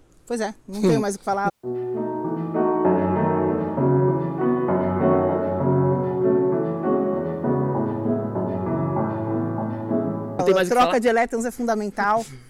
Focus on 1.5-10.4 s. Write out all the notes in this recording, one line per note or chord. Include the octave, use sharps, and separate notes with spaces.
B2
A3 D#4
E3
A3 D#4 F#4
F#2
D#3 A3 D#4
E2
C#3 F#3
E3
B3 F#4
F#2
D#3 A3 C#4 F#4
F#2
C#3 F#3
B2
F#3 A3 C#4
E3
G#3 C#4 F#4
E2
C#3 G#3 B3 F#4
A2
G#3 B3 E4
F#2
C#3 E3
A2
E3 B3
A2
E3 G#3 C#4 E4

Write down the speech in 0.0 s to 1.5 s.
Pois é, não tenho mais o que falar.